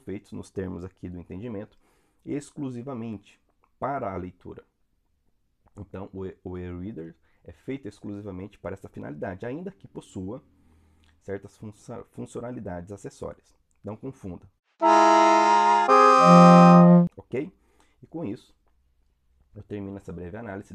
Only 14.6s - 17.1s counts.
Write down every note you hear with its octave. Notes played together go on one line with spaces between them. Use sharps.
G#3 E4 F4 G#4 A#5
C4 G4 G#4 D#6
F3 D#5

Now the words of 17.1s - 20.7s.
ok? E com isso, eu termino essa breve análise